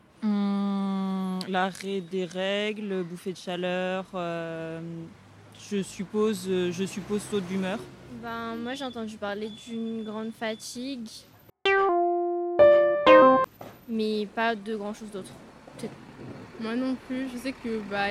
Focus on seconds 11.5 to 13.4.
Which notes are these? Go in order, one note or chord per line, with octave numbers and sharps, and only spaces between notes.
G4
F4
D5
D#4 C5
C4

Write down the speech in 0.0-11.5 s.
Hum, L'arrêt des règles, bouffée de chaleur, euh, je suppose, je suppose saut d'humeur. Ben, moi, j'ai entendu parler d'une grande fatigue,